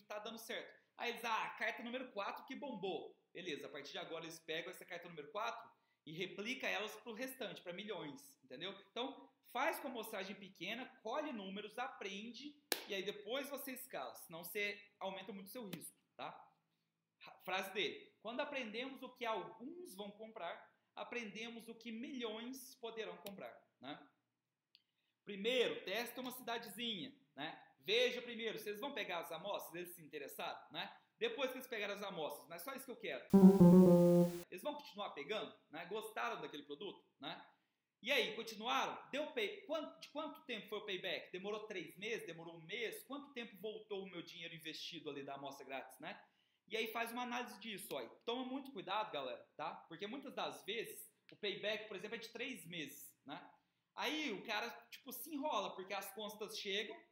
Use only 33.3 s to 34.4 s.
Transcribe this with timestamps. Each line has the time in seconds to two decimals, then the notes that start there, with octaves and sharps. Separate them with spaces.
33.33 G3
33.42 F#3
33.47 G3
33.60 F3
33.72 F#3
33.86 F3